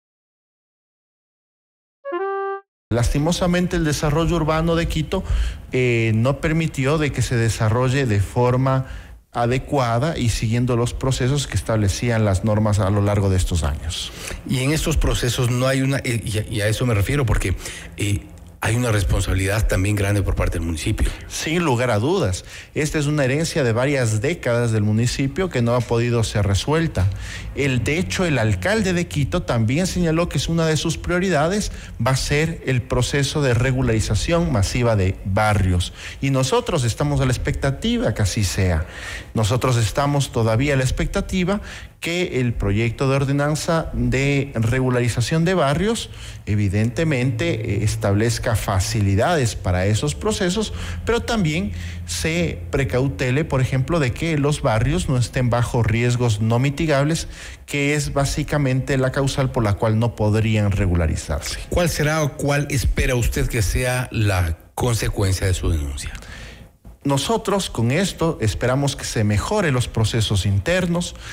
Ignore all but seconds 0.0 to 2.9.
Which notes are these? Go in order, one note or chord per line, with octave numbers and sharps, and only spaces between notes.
C#5
F4
G4